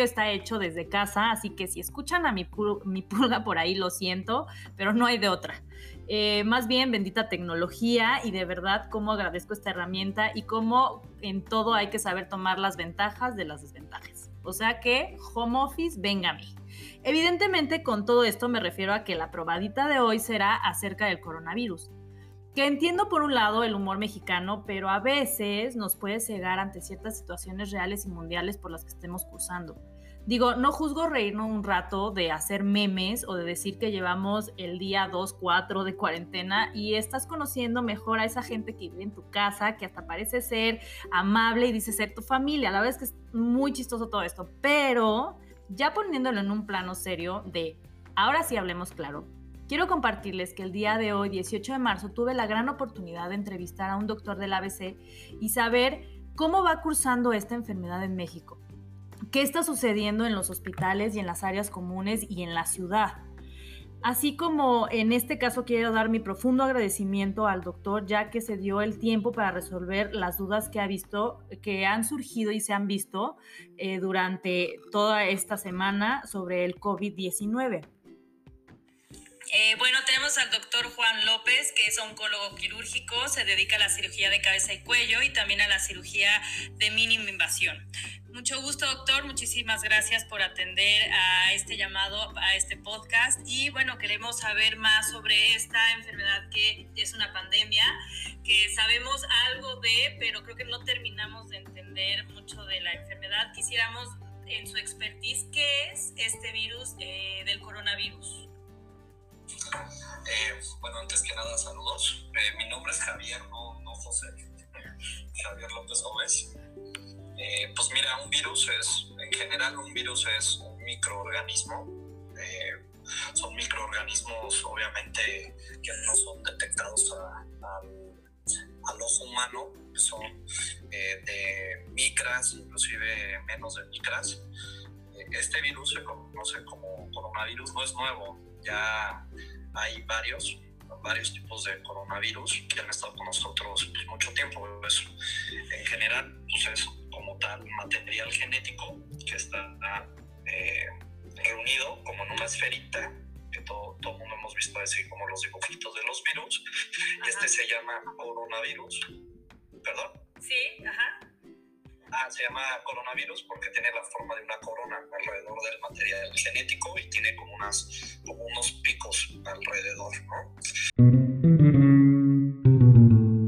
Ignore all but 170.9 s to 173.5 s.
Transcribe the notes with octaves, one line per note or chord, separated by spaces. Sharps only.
B2
C3
E3
D3
C#3
C3
B2
A#2
A2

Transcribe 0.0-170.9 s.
está hecho desde casa, así que si escuchan a mi, pulga por ahí, lo siento, pero no hay de otra. Eh, más bien, bendita tecnología y de verdad cómo agradezco esta herramienta y cómo en todo hay que saber tomar las ventajas de las desventajas. O sea que, home office, venga a mí. Evidentemente, con todo esto me refiero a que la probadita de hoy será acerca del coronavirus que entiendo por un lado el humor mexicano, pero a veces nos puede cegar ante ciertas situaciones reales y mundiales por las que estemos cursando. Digo, no juzgo reírnos un rato de hacer memes o de decir que llevamos el día 2, 4 de cuarentena y estás conociendo mejor a esa gente que vive en tu casa, que hasta parece ser amable y dice ser tu familia. La verdad es que es muy chistoso todo esto, pero ya poniéndolo en un plano serio de, ahora sí hablemos claro, Quiero compartirles que el día de hoy, 18 de marzo, tuve la gran oportunidad de entrevistar a un doctor del ABC y saber cómo va cursando esta enfermedad en México. ¿Qué está sucediendo en los hospitales y en las áreas comunes y en la ciudad? Así como en este caso quiero dar mi profundo agradecimiento al doctor ya que se dio el tiempo para resolver las dudas que ha visto, que han surgido y se han visto eh, durante toda esta semana sobre el COVID-19. Eh, bueno, tenemos al doctor Juan López, que es oncólogo quirúrgico, se dedica a la cirugía de cabeza y cuello y también a la cirugía de mínima invasión. Mucho gusto, doctor. Muchísimas gracias por atender a este llamado, a este podcast. Y bueno, queremos saber más sobre esta enfermedad que es una pandemia, que sabemos algo de, pero creo que no terminamos de entender mucho de la enfermedad. Quisiéramos, en su expertise, ¿qué es este virus eh, del coronavirus? Eh, bueno, antes que nada, saludos. Eh, mi nombre es Javier, no, no José. Javier López Gómez. Eh, pues mira, un virus es, en general, un virus es un microorganismo. son microorganismos, obviamente, que no son detectados al ojo humano, son de micras, inclusive menos de micras. Este virus se conoce como coronavirus, no es nuevo, ya hay varios, varios tipos de coronavirus que han estado con nosotros pues, mucho tiempo. Pues, en general, pues es como tal material genético que está eh, reunido como en una esferita que todo, todo mundo hemos visto así como los dibujitos de los virus. Este se llama coronavirus. ¿Perdón? Sí, ajá. Ah, se llama coronavirus porque tiene la forma de una corona alrededor del material genético y tiene como, unas, como unos picos alrededor, ¿no?